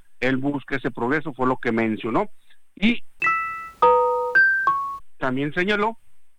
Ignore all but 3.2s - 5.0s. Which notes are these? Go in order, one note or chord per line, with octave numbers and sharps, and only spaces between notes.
E6 B6 E7
B4 A#5 D#6
G6
C#6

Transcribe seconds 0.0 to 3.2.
Él busca ese progreso, fue lo que mencionó. Y